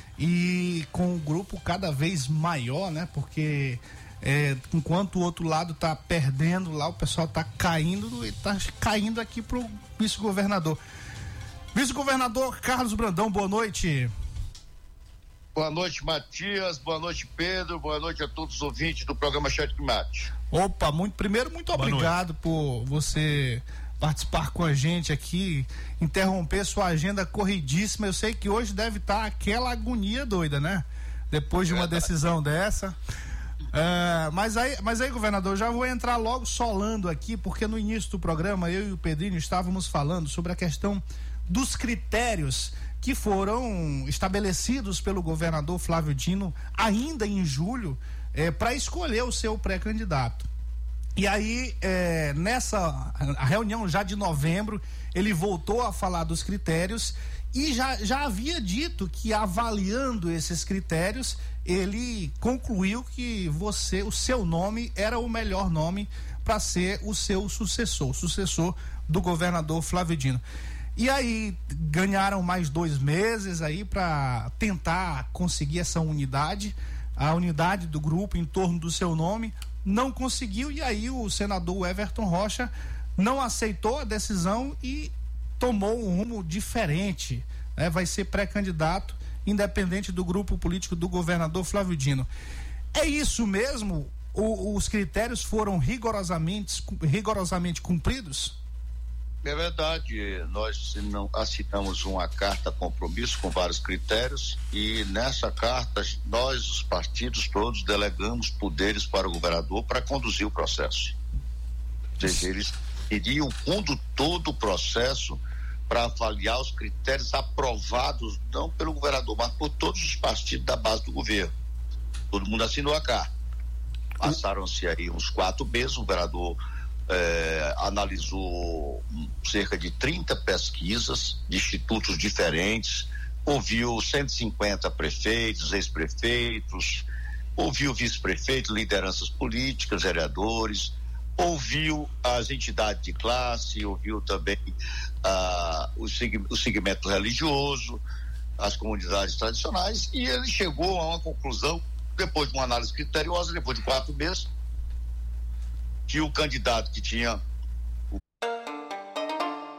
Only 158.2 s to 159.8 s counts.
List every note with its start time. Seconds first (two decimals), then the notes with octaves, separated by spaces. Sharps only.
158.42 A#3 F5
158.67 D3
158.91 G3
159.16 D3 D#5
159.29 D#4
159.40 D3 F4